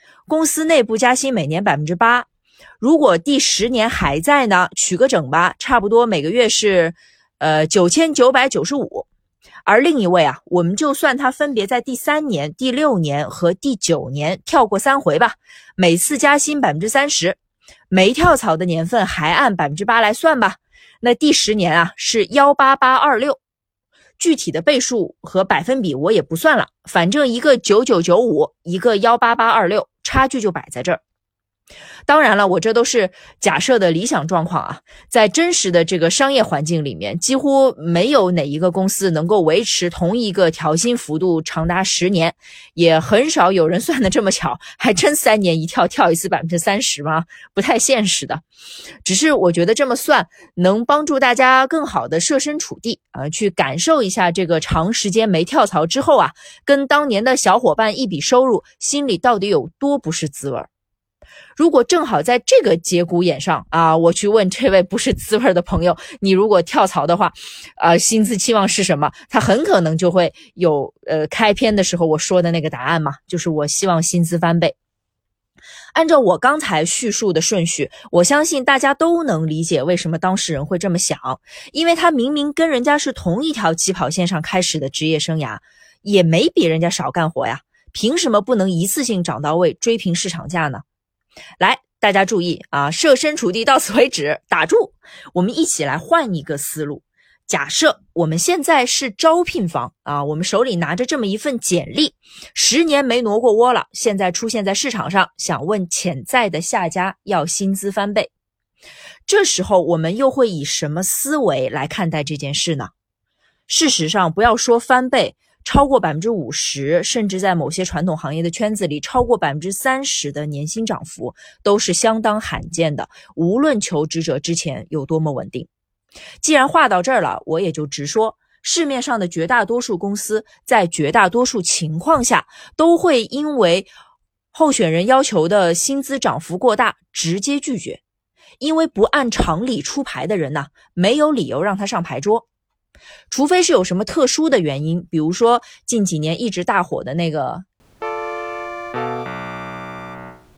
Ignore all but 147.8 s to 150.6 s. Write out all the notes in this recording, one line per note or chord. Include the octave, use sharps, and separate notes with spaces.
F4 A4 D5
B2 A4 F5 D6
B1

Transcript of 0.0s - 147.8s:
公司内部加薪每年百分之八。如果第十年还在呢，取个整吧，差不多每个月是，呃九千九百九十五。而另一位啊，我们就算他分别在第三年、第六年和第九年跳过三回吧，每次加薪百分之三十，没跳槽的年份还按百分之八来算吧，那第十年啊是幺八八二六。具体的倍数和百分比我也不算了，反正一个九九九五，一个幺八八二六，差距就摆在这儿。当然了，我这都是假设的理想状况啊，在真实的这个商业环境里面，几乎没有哪一个公司能够维持同一个调薪幅度长达十年，也很少有人算的这么巧，还真三年一跳跳一次百分之三十吗？不太现实的。只是我觉得这么算能帮助大家更好的设身处地啊，去感受一下这个长时间没跳槽之后啊，跟当年的小伙伴一比收入，心里到底有多不是滋味儿。如果正好在这个节骨眼上啊，我去问这位不是滋味的朋友，你如果跳槽的话，啊，薪资期望是什么？他很可能就会有呃开篇的时候我说的那个答案嘛，就是我希望薪资翻倍。按照我刚才叙述的顺序，我相信大家都能理解为什么当事人会这么想，因为他明明跟人家是同一条起跑线上开始的职业生涯，也没比人家少干活呀，凭什么不能一次性涨到位，追平市场价呢？来，大家注意啊！设身处地到此为止，打住。我们一起来换一个思路。假设我们现在是招聘方啊，我们手里拿着这么一份简历，十年没挪过窝了，现在出现在市场上，想问潜在的下家要薪资翻倍。这时候我们又会以什么思维来看待这件事呢？事实上，不要说翻倍。超过百分之五十，甚至在某些传统行业的圈子里，超过百分之三十的年薪涨幅都是相当罕见的。无论求职者之前有多么稳定，既然话到这儿了，我也就直说：市面上的绝大多数公司在绝大多数情况下都会因为候选人要求的薪资涨幅过大直接拒绝，因为不按常理出牌的人呢，没有理由让他上牌桌。除非是有什么特殊的原因，比如说近几年一直大火的那个